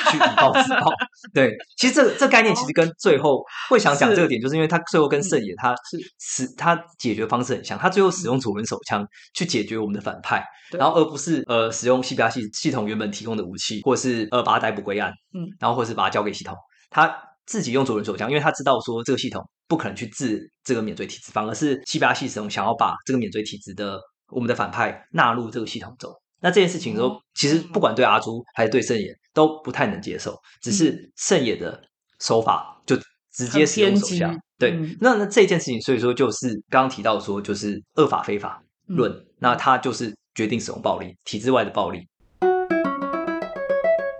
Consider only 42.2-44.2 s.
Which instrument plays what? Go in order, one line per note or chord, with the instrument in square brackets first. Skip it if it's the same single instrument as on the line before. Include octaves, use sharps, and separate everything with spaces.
[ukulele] F#4
E4
C#4
C#4
E4
E4
E5
C#5
C#5
E5
C#5